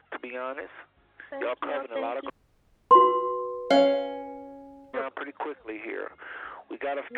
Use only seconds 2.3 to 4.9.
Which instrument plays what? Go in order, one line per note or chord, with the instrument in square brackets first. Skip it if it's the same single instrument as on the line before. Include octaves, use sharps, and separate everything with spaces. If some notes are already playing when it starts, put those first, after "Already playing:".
[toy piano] F#4 C6 [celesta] B4
[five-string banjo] C#4 F5